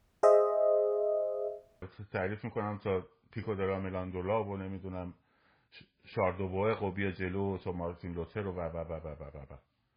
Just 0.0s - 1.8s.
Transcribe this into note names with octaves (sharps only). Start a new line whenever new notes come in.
G#4 C5 D#5 E5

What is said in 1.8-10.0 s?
تعریف می‌کنم تا پیکو درا ملاندولا و نمی‌دونم شاردوبوه و بیا جلو تو مارتین لوتر و و و و و و و.